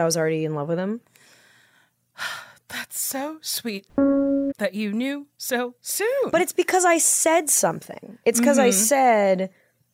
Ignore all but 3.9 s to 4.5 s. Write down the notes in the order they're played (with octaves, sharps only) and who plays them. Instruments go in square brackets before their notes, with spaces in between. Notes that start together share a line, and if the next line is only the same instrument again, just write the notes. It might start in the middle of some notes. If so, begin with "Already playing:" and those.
[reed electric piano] C#4